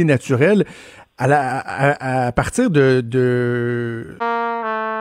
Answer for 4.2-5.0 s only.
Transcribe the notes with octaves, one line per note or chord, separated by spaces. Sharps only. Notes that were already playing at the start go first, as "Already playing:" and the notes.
Already playing: A#3
A3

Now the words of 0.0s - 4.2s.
naturelle. À, partir de,